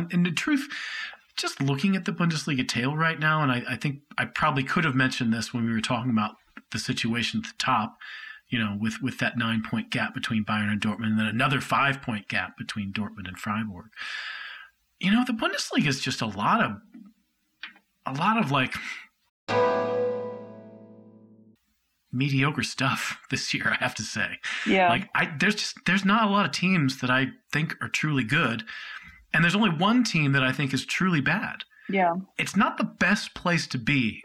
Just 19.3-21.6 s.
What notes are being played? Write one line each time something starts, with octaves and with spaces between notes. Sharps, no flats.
A2 F#3 G#3 B3 E4 G4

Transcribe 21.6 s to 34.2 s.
mediocre stuff this year. I have to say, yeah. Like, I there's just there's not a lot of teams that I think are truly good, and there's only one team that I think is truly bad. Yeah, it's not the best place to be.